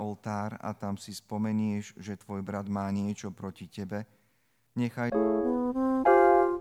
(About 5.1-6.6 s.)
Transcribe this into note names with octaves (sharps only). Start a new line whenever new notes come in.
A3 E4 G#4 C#5 F5
B3
C4
F4 G4 C5 F5 G#5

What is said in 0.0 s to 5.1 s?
oltár a tam si spomenieš, že tvoj brat má niečo proti tebe, nechaj